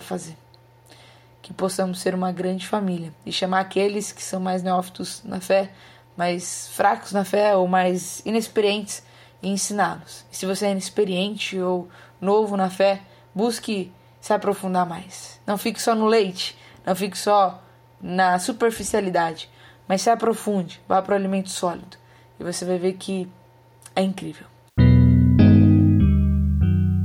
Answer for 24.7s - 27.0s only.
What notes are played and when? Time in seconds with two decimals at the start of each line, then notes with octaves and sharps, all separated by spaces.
24.78 E2 B2 F#3 B3
25.39 G2 D#3 G#3 B3 D#4
26.00 D#2 D3 G3
26.61 F#2 D#3 F#3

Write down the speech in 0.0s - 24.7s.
a fazer. Que possamos ser uma grande família e chamar aqueles que são mais neófitos na fé, mais fracos na fé ou mais inexperientes e ensiná-los. E se você é inexperiente ou novo na fé, busque se aprofundar mais. Não fique só no leite, não fique só na superficialidade, mas se aprofunde, vá para o alimento sólido e você vai ver que é incrível.